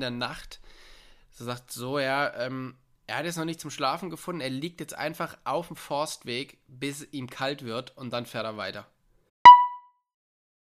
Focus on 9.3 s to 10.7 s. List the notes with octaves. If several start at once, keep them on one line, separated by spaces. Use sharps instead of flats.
B5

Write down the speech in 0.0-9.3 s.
der Nacht so sagt, so, ja, ähm, er hat jetzt noch nicht zum Schlafen gefunden, er liegt jetzt einfach auf dem Forstweg, bis ihm kalt wird und dann fährt er weiter.